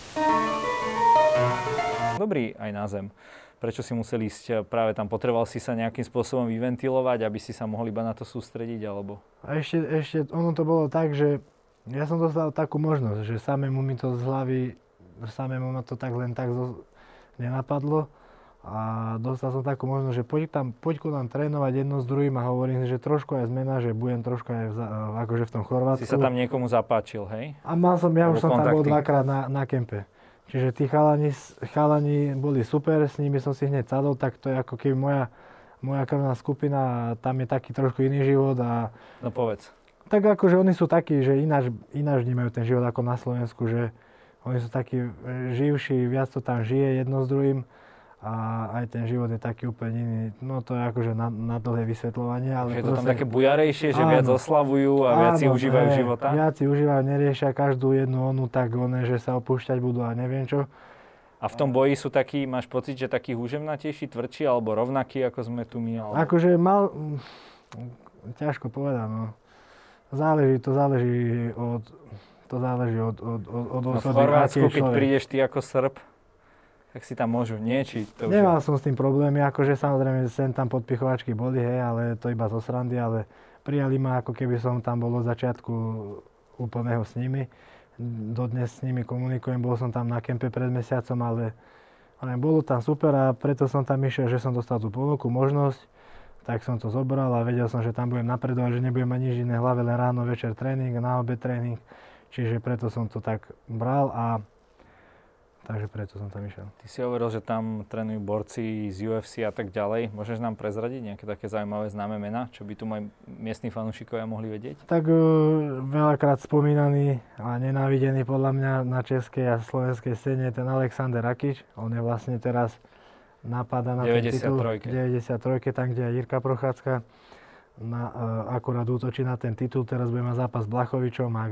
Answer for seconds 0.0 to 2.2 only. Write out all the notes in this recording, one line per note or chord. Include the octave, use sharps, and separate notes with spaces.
D#4
A3
D5
B4
A3
A#4
D#5
B2
F#3
A4
F5
A#2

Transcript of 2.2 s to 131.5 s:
dobrí aj na zem. Prečo si musel ísť práve tam? Potreboval si sa nejakým spôsobom vyventilovať, aby si sa mohol iba na to sústrediť, alebo? A ešte, ešte ono to bolo tak, že ja som dostal takú možnosť, že samému mi to z hlavy, samému ma to tak len tak zo, nenapadlo a dostal som takú možnosť, že poď, tam, poď ku nám trénovať jedno s druhým a hovorím, že trošku aj zmena, že budem trošku aj v, akože v tom Chorvátsku. Si sa tam niekomu zapáčil, hej? A mal som, ja už som tam bol dvakrát na, na kempe. Čiže tí chalani, chalani boli super, s nimi som si hneď sadol, tak to je ako keby moja, moja krvná skupina tam je taký trošku iný život a... No povedz. Tak akože oni sú takí, že ináč, ináč vnímajú ten život ako na Slovensku, že oni sú takí živší, viac to tam žije jedno s druhým a aj ten život je taký úplne iný. No to je akože na, na dlhé vysvetľovanie. Ale je to tam také bujarejšie, že áno, viac oslavujú a viac si užívajú ne, života? Viac si užívajú, neriešia každú jednu onu tak one, že sa opúšťať budú a neviem čo. A v tom boji sú takí, máš pocit, že taký húžemnatejší, tvrdší alebo rovnaký, ako sme tu my? Ale... Akože mal, ťažko povedať, no. Záleží, to záleží od, to záleží od, od, od, od no v Chorvátsku, keď prídeš ty ako Srb, tak si tam môžu, nie? Či to Nemal som s tým problémy, akože samozrejme sem tam podpichovačky boli, hej, ale to iba zo srandy, ale prijali ma ako keby som tam bol od začiatku úplného s nimi. Dodnes s nimi komunikujem, bol som tam na kempe pred mesiacom, ale, ale bolo tam super a preto som tam išiel, že som dostal tú ponuku, možnosť, tak som to zobral a vedel som, že tam budem napredovať, že nebudem mať nič iné hlave, len ráno, večer tréning, na obed tréning. Čiže preto som to tak bral a Takže preto som tam išiel. Ty si hovoril, že tam trénujú borci z UFC a tak ďalej. Môžeš nám prezradiť nejaké také zaujímavé známe mená, čo by tu moji miestni fanúšikovia mohli vedieť? Tak uh, veľakrát spomínaný a nenávidený podľa mňa na českej a slovenskej scéne je ten Alexander Rakič. On je vlastne teraz napadá na 93. ten titul. 93. tam, kde je Jirka Prochádzka. Na, uh, akurát útočí na ten titul, teraz bude mať zápas s Blachovičom a ak